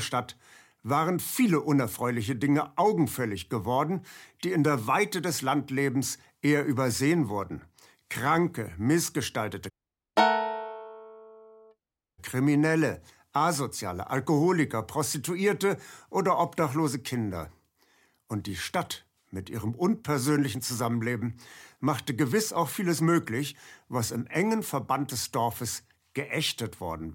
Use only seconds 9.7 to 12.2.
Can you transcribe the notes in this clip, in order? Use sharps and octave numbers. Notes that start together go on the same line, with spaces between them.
A3 A#4 F#5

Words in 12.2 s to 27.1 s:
Kriminelle, Asoziale, Alkoholiker, Prostituierte oder obdachlose Kinder. Und die Stadt mit ihrem unpersönlichen Zusammenleben machte gewiss auch vieles möglich, was im engen Verband des Dorfes geächtet worden